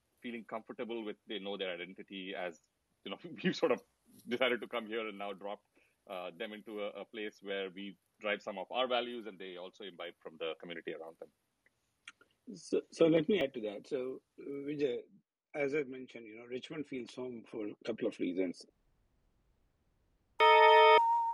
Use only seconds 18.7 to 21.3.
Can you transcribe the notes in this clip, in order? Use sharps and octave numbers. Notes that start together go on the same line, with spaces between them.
A4 D#5 A#5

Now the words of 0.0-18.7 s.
feeling comfortable with they know their identity as you know we've sort of decided to come here and now drop uh, them into a, a place where we drive some of our values and they also imbibe from the community around them So, so let me add to that. So, Vijay, as I mentioned, you know, Richmond feels home for a couple of reasons.